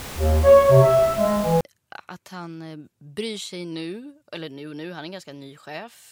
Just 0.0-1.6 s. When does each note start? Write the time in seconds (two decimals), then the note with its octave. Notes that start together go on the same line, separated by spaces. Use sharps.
0.16 D#2
0.44 C#5
0.70 C3
0.82 E5
1.17 G#3
1.41 E3